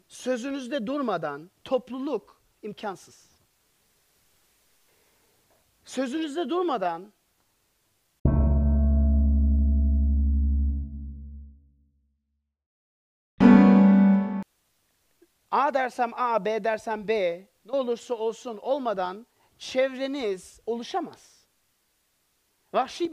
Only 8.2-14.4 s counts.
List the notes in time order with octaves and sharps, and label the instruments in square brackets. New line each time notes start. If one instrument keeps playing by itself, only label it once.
[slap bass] C#2 A3
[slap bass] G3 [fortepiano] A3 B3 C#4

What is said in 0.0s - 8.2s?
sözünüzde durmadan topluluk imkansız. Sözünüzde durmadan